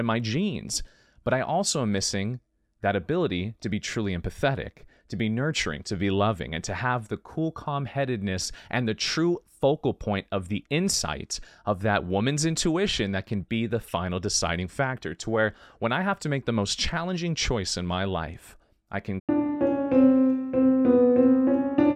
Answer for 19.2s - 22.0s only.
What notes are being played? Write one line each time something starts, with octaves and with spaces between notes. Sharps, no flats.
D4
C#4
C4
C4
B3
C4
C#4
D4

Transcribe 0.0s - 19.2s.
in my genes. But I also am missing that ability to be truly empathetic to be nurturing, to be loving, and to have the cool, calm headedness and the true focal point of the insight of that woman's intuition that can be the final deciding factor. To where when I have to make the most challenging choice in my life, I can